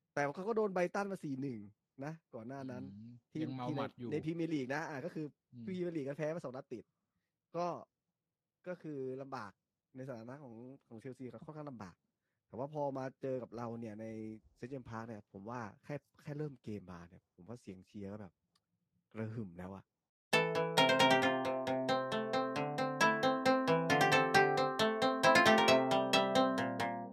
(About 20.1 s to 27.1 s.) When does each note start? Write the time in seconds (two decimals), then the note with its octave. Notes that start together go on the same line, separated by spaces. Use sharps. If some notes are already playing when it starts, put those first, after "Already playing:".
20.33 E3 A4
20.55 E3
20.77 C3 A#4
20.89 C5
20.99 C3 A#4
21.10 G4
21.22 C3 F4
21.45 C3
21.67 C3
21.89 C4
22.12 A3
22.33 C4
22.56 D3
22.78 C4
23.01 A3 E4
23.23 C4
23.46 C4
23.68 E3
23.90 D3 F4
24.01 G4
24.12 C4 A4
24.34 D3 G4
24.57 C4
24.79 A3
25.02 C4
25.23 C4 E4
25.35 F4
25.46 A3 G4
25.58 A#4
25.68 C3 E5
25.91 G3
26.13 G3 E5
26.35 C4
26.58 A#2
26.80 A#2